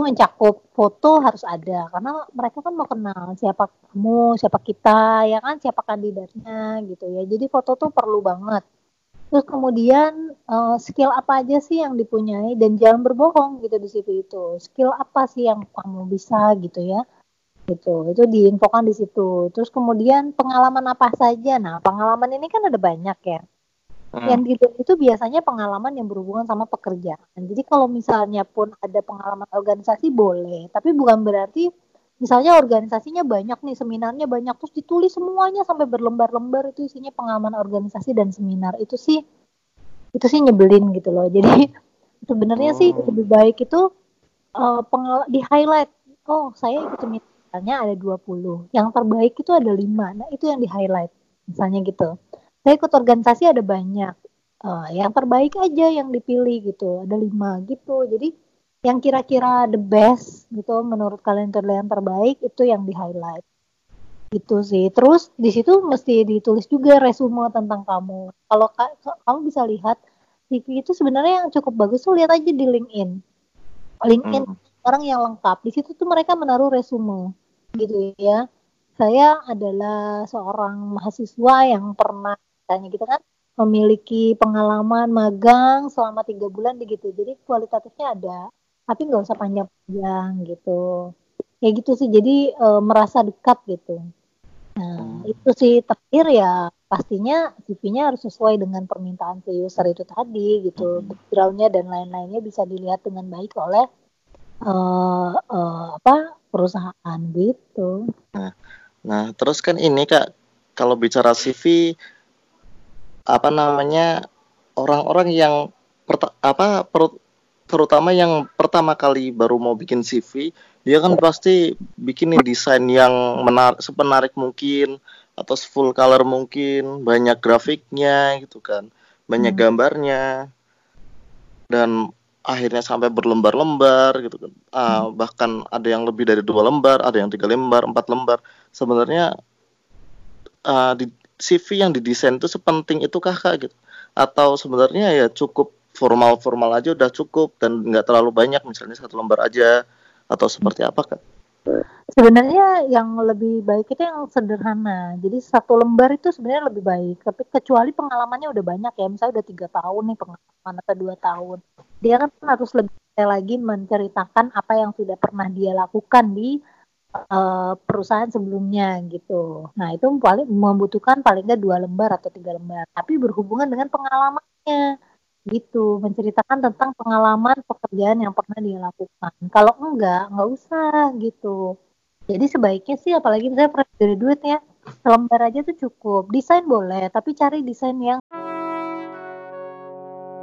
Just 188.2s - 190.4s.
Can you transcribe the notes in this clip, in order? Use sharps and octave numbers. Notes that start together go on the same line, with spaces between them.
C#3 F#3 E4
F#4
C#5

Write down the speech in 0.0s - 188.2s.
mencakup foto harus ada karena mereka kan mau kenal siapa kamu, siapa kita, ya kan siapa kandidatnya gitu ya. Jadi foto tuh perlu banget Terus kemudian uh, skill apa aja sih yang dipunyai dan jangan berbohong gitu di CV itu. Skill apa sih yang kamu bisa gitu ya. Gitu. Itu diinfokan di situ. Terus kemudian pengalaman apa saja. Nah, pengalaman ini kan ada banyak ya. Hmm. Yang itu, itu biasanya pengalaman yang berhubungan sama pekerjaan. Jadi kalau misalnya pun ada pengalaman organisasi boleh, tapi bukan berarti misalnya organisasinya banyak nih seminarnya banyak terus ditulis semuanya sampai berlembar-lembar itu isinya pengalaman organisasi dan seminar. Itu sih itu sih nyebelin gitu loh. Jadi sebenarnya oh. sih lebih baik itu uh, di highlight. Oh saya ikut seminarnya ada 20 yang terbaik itu ada lima. Nah itu yang di highlight. Misalnya gitu saya ikut organisasi ada banyak uh, yang terbaik aja yang dipilih gitu ada lima gitu jadi yang kira-kira the best gitu menurut kalian itu yang terbaik itu yang di highlight Itu sih. Terus di situ mesti ditulis juga resume tentang kamu. Kalau kamu bisa lihat CV itu sebenarnya yang cukup bagus tuh lihat aja di LinkedIn. LinkedIn hmm. orang yang lengkap. Di situ tuh mereka menaruh resume gitu ya. Saya adalah seorang mahasiswa yang pernah tanya gitu kan memiliki pengalaman magang selama tiga bulan begitu. Jadi kualitatifnya ada, tapi nggak usah panjang-panjang gitu. Ya gitu sih. Jadi e, merasa dekat gitu. Nah, hmm. itu sih terakhir ya pastinya CV-nya harus sesuai dengan permintaan si user itu tadi gitu. Hmm. Backgroundnya dan lain-lainnya bisa dilihat dengan baik oleh uh, uh, apa perusahaan gitu. Nah, nah terus kan ini kak kalau bicara CV apa namanya orang-orang yang apa per, terutama yang pertama kali baru mau bikin CV dia kan pasti bikin nih desain yang menar sepenarik mungkin atau full color mungkin banyak grafiknya gitu kan banyak hmm. gambarnya dan akhirnya sampai berlembar-lembar gitu kan. Uh, bahkan ada yang lebih dari dua lembar ada yang tiga lembar empat lembar. Sebenarnya uh, di CV yang didesain itu sepenting itu kak gitu atau sebenarnya ya cukup formal-formal aja udah cukup dan nggak terlalu banyak misalnya satu lembar aja atau seperti apa kan? Sebenarnya yang lebih baik itu yang sederhana. Jadi satu lembar itu sebenarnya lebih baik. Tapi kecuali pengalamannya udah banyak ya, misalnya udah tiga tahun nih pengalaman atau dua tahun, dia kan harus lebih lagi menceritakan apa yang sudah pernah dia lakukan di uh, perusahaan sebelumnya gitu. Nah itu paling membutuhkan paling nggak dua lembar atau tiga lembar. Tapi berhubungan dengan pengalamannya gitu menceritakan tentang pengalaman pekerjaan yang pernah dia lakukan kalau enggak nggak usah gitu jadi sebaiknya sih apalagi misalnya fresh graduate ya selembar aja tuh cukup desain boleh tapi cari desain yang